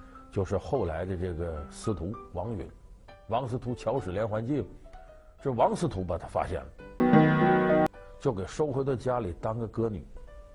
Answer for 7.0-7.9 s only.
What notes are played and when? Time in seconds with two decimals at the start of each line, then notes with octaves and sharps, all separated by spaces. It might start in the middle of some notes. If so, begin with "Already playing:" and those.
Already playing: D#3 F#3 B3
7.13 D#3
7.41 F#3
7.69 D#4